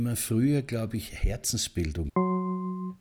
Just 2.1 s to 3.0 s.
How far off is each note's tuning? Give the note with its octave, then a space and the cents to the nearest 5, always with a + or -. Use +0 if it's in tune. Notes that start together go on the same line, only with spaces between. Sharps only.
F#3 -5 C6 +0